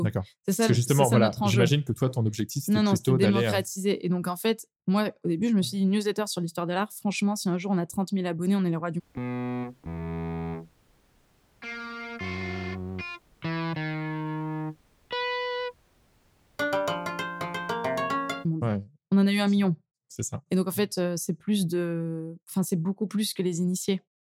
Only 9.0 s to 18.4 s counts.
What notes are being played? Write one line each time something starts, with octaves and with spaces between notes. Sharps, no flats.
B2
E2
A#3
F#2 F4 F#4
F4
E3
D#3
B4
D4
G3
F3
F4
C5
F3
C5
A#3
C3
C#5
C#4
F5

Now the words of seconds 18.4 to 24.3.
monde. On en a eu un million. C'est ça. Et donc, en fait, euh, c'est plus de, enfin, c'est beaucoup plus que les initiés.